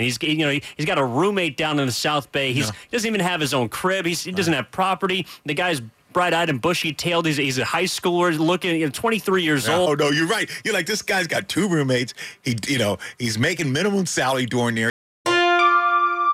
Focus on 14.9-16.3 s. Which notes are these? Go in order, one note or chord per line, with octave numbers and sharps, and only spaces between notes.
F4
D6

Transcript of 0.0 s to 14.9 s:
He's you know he's got a roommate down in the South Bay. He's, He doesn't even have his own crib. He's, he doesn't have property. The guy's bright-eyed and bushy-tailed. He's, he's a high schooler, looking, you know, 23 years yeah. old. Oh no, you're right. You're like this guy's got two roommates. He, you know, he's making minimum salary during there.